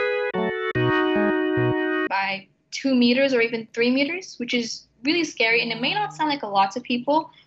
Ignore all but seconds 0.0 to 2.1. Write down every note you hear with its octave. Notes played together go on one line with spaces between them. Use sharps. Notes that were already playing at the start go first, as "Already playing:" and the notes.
Already playing: G#4 B4
F#3 A3 F#4 A4
B2 D#4 F#4
G#3
B2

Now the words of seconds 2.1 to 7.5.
by two meters or even three meters, which is really scary. And it may not sound like a lot to people,